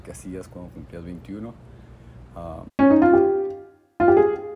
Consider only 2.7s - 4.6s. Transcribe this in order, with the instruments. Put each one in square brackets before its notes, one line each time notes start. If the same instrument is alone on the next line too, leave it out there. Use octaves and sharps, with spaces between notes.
[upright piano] C#4
D#4
F4
G4
F4
G4
G#4